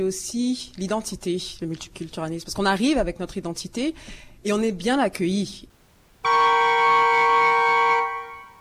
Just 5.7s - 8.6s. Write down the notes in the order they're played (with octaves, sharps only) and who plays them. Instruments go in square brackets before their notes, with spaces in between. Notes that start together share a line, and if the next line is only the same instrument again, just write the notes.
[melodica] A#4 G5 B5 [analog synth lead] C#6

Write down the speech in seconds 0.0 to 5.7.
aussi l'identité, le multiculturalisme, parce qu'on arrive avec notre identité et on est bien accueilli.